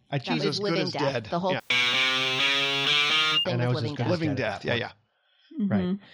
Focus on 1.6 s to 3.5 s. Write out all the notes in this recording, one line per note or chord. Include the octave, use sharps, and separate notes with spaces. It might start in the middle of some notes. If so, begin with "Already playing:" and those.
B2
C3
C#3
D3
D#3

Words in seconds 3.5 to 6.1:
thing And I was was living death. Living death. that Yeah, point. yeah. Mhm. Right.